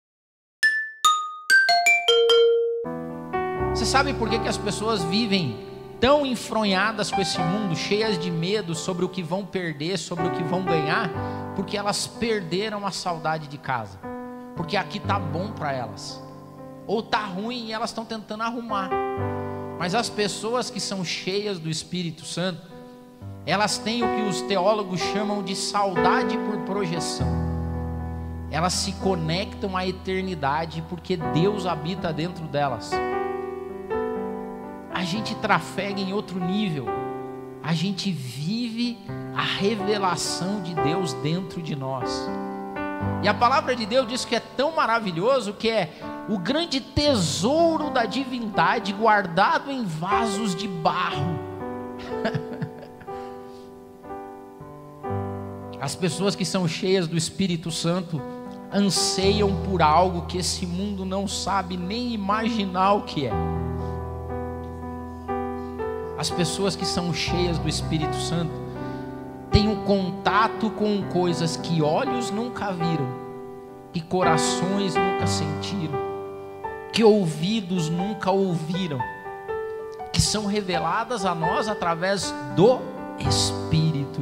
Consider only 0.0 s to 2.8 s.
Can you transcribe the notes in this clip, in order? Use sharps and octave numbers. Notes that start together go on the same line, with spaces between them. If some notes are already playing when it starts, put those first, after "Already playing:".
A6
D#6
G6
F5
D7
A#4
A#4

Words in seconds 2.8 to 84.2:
Você sabe por que, que as pessoas vivem tão enfronhadas com esse mundo, cheias de medo sobre o que vão perder, sobre o que vão ganhar? Porque elas perderam a saudade de casa. Porque aqui tá bom para elas. Ou tá ruim e elas estão tentando arrumar. Mas as pessoas que são cheias do Espírito Santo, elas têm o que os teólogos chamam de saudade por projeção. Elas se conectam à eternidade porque Deus habita dentro delas. A gente trafega em outro nível. A gente vive a revelação de Deus dentro de nós. E a palavra de Deus diz que é tão maravilhoso que é o grande tesouro da divindade guardado em vasos de barro. As pessoas que são cheias do Espírito Santo anseiam por algo que esse mundo não sabe nem imaginar o que é. As pessoas que são cheias do Espírito Santo têm um contato com coisas que olhos nunca viram, que corações nunca sentiram que ouvidos nunca ouviram, que são reveladas a nós através do Espírito